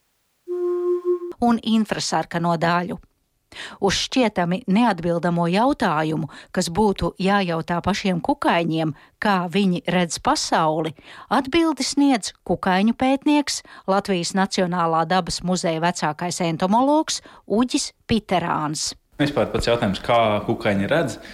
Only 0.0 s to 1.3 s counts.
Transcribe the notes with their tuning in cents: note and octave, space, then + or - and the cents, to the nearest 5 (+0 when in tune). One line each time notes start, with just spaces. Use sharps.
F4 +25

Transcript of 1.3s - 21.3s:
un infrasarkano daļu. Uz šķietami neatbildamo jautājumu, kas būtu jājautā pašiem kukaiņiem, kā viņi redz pasauli, atbildi sniedz kukaiņu pētnieks, Latvijas Nacionālā dabas muzeja vecākais entomologs Uģis Piterāns. Vispār pats jautājums, kā kukaiņi redz,